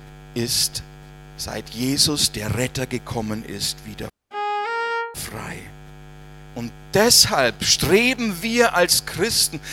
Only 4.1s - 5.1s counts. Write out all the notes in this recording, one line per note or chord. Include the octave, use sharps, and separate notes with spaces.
G#4
A#4